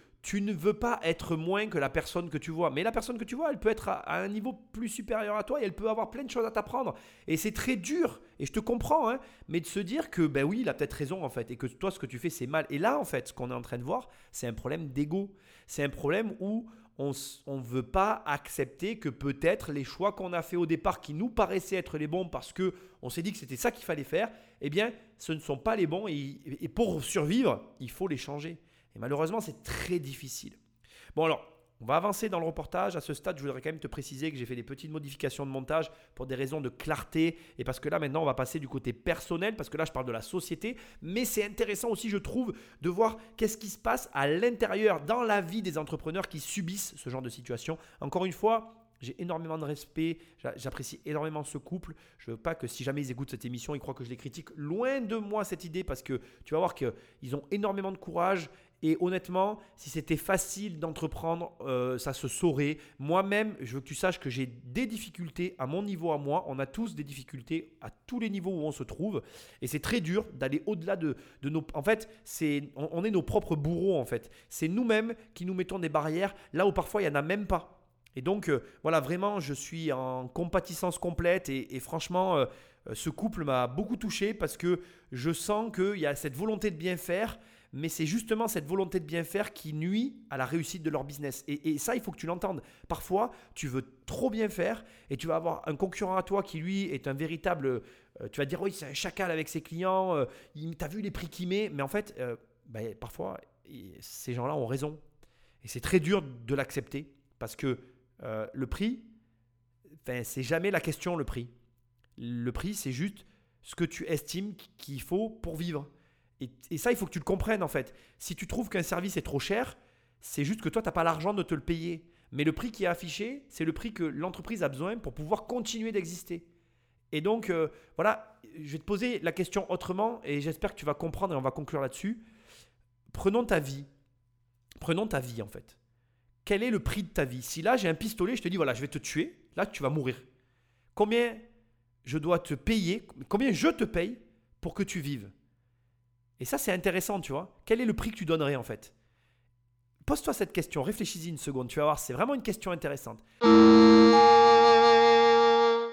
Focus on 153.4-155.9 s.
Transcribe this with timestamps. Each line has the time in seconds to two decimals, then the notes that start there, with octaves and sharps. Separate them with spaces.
153.44 A3 A#3 E4
154.13 G#5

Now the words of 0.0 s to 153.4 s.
tu ne veux pas être moins que la personne que tu vois. Mais la personne que tu vois, elle peut être à, un niveau plus supérieur à toi et elle peut avoir plein de choses à t'apprendre. Et c'est très dur, et je te comprends, hein, mais de se dire que, ben oui, il a peut-être raison en fait, et que toi, ce que tu fais, c'est mal. Et là, en fait, ce qu'on est en train de voir, c'est un problème d'ego. C'est un problème où on ne veut pas accepter que peut-être les choix qu'on a fait au départ qui nous paraissaient être les bons parce que on s'est dit que c'était ça qu'il fallait faire, eh bien, ce ne sont pas les bons et pour survivre, il faut les changer. Et malheureusement, c'est très difficile. Bon alors, on va avancer dans le reportage. À ce stade, je voudrais quand même te préciser que j'ai fait des petites modifications de montage pour des raisons de clarté et parce que là maintenant on va passer du côté personnel parce que là je parle de la société, mais c'est intéressant aussi je trouve de voir qu'est-ce qui se passe à l'intérieur dans la vie des entrepreneurs qui subissent ce genre de situation. Encore une fois, j'ai énormément de respect, j'apprécie énormément ce couple. Je veux pas que si jamais ils écoutent cette émission, ils croient que je les critique. Loin de moi cette idée parce que tu vas voir qu'ils ont énormément de courage et honnêtement, si c'était facile d'entreprendre, euh, ça se saurait. Moi-même, je veux que tu saches que j'ai des difficultés à mon niveau à moi. On a tous des difficultés à tous les niveaux où on se trouve. Et c'est très dur d'aller au-delà de, nos... En fait, c'est, on, est nos propres bourreaux, en fait. C'est nous-mêmes qui nous mettons des barrières là où parfois il n'y en a même pas. Et donc, euh, voilà, vraiment, je suis en compatissance complète et, franchement, euh, ce couple m'a beaucoup touché parce que je sens qu'il y a cette volonté de bien faire, mais c'est justement cette volonté de bien faire qui nuit à la réussite de leur business. Et, ça, il faut que tu l'entendes. Parfois, tu veux trop bien faire et tu vas avoir un concurrent à toi qui, lui, est un véritable... Euh, tu vas dire, oui, c'est un chacal avec ses clients, euh, tu as vu les prix qu'il met, mais en fait, euh, ben, parfois, ces gens-là ont raison. Et c'est très dur de l'accepter parce que le prix, c'est jamais la question, le prix. Le prix, c'est juste ce que tu estimes qu'il faut pour vivre. Et, ça, il faut que tu le comprennes en fait. Si tu trouves qu'un service est trop cher, c'est juste que toi, tu n'as pas l'argent de te le payer. Mais le prix qui est affiché, c'est le prix que l'entreprise a besoin pour pouvoir continuer d'exister. Et donc, euh, voilà, je vais te poser la question autrement et j'espère que tu vas comprendre et on va conclure là-dessus. Prenons ta vie. Prenons ta vie en fait. Quel est le prix de ta vie? Si là, j'ai un pistolet, je te dis, voilà, je vais te tuer, là, tu vas mourir. Combien je dois te payer? Combien je te paye pour que tu vives? Et ça, c'est intéressant, tu vois. Quel est le prix que tu donnerais en fait? Pose-toi cette question, réfléchis-y une seconde, tu vas voir, c'est vraiment une question intéressante.